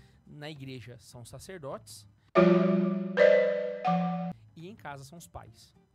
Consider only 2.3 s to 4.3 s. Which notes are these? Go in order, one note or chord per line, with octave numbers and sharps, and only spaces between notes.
F3 G3 F4 F#4 C#5 E5
B4 C5 D5 D#5
F3 F#5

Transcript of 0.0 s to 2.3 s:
Na igreja são os sacerdotes